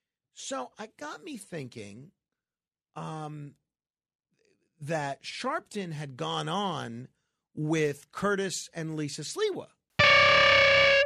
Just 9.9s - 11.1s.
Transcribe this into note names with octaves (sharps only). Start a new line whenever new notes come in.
C#5 D5